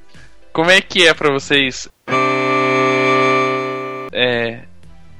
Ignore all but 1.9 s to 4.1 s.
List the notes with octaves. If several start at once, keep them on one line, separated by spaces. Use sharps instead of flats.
C3 D4 D5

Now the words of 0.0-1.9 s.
Como é que é pra vocês?